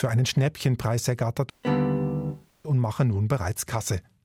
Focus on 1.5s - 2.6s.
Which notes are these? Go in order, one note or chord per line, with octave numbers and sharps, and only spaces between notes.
D#2 D3 G3 B3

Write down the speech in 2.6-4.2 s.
und mache nun bereits Kasse.